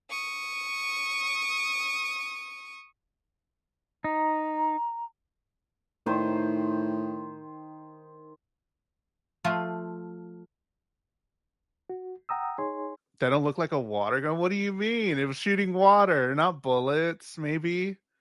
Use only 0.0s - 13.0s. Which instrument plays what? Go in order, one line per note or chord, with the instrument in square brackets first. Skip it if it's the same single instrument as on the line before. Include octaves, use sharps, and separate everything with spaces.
[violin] C#6 D#6
[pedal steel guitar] D#4 [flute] A#5
[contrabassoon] A2 [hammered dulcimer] D#3 C5
[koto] F3 A3 F4
[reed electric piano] F#4
F#5 G5 A#5 D#6 E6
D#4 G#4 C#5 G#5 C6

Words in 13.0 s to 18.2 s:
That don't look like a water gun. What do you mean? It was shooting water, not bullets, maybe.